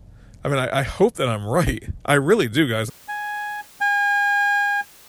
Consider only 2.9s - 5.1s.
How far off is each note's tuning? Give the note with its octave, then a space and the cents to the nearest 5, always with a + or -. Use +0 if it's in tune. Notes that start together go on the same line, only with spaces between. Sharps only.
G#5 +5
G#5 -35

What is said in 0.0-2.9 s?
I mean I, I hope that I'm right. I really do, guys.